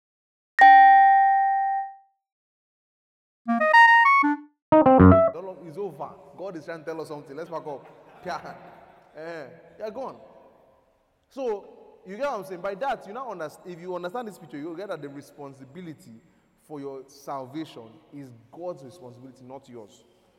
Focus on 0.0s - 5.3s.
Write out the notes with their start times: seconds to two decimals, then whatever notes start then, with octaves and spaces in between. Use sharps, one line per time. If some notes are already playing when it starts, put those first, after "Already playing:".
0.59 G5 A#6
3.48 A#3
3.60 D#5
3.73 A#5
3.87 A#5
4.05 C#6
4.23 D4
4.72 D#4
4.86 C4
5.00 F#2
5.11 E5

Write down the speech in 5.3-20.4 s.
All of, it's over. God is trying to tell us something. Let's back up. Yeah. You're gone. So you get what I'm saying. By that, you now understand. If you understand this picture, you get that the responsibility for your salvation is God's responsibility, not yours.